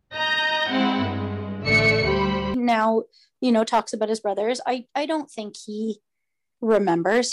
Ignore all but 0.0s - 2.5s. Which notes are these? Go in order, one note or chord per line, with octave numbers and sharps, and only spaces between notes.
D#5 A#5 G6 A#6
G#3 C4 E4 F#5
G2 G#3
A1 D3 A3 D5 E5 C#7
D2 G3 G4 C5 B5